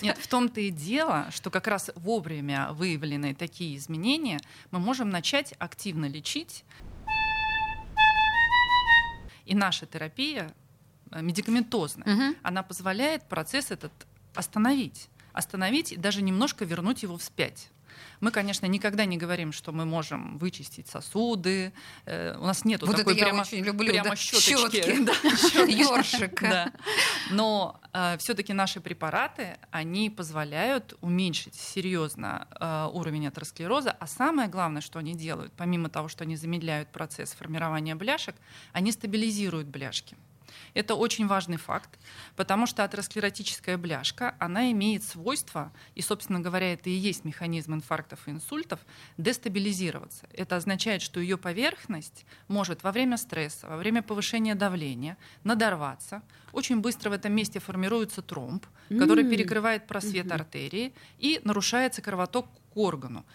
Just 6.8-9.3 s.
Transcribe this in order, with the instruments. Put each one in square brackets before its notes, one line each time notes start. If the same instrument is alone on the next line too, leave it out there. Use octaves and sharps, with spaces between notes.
[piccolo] A5
A5
A5
A#5
B5
B5
A#5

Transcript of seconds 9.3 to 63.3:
и наша терапия э, медикаментозная, Мгм. она позволяет процесс этот остановить, остановить и даже немножко вернуть его вспять. Мы, конечно, никогда не говорим, что мы можем вычистить сосуды. Э, у нас нет Вот это такой я прямо, очень люблю, прямо да, щеточки. щетки. Да. Но все-таки наши препараты, они позволяют уменьшить серьезно э, уровень атеросклероза, а самое главное, что они делают, помимо того, что они замедляют процесс формирования бляшек, они стабилизируют бляшки. Это очень важный факт, потому что атеросклеротическая бляшка, она имеет свойство, и, собственно говоря, это и есть механизм инфарктов и инсультов, дестабилизироваться. Это означает, что ее поверхность может во время стресса, во время повышения давления надорваться. Очень быстро в этом месте формируется тромб, который перекрывает просвет артерии и нарушается кровоток органу.